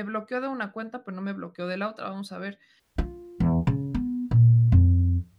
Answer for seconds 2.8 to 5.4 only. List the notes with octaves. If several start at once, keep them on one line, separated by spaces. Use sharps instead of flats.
F4
E2
C#3
B3
A#2
F2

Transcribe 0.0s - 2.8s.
bloqueó de una cuenta, pero no me bloqueó de la otra. Vamos a ver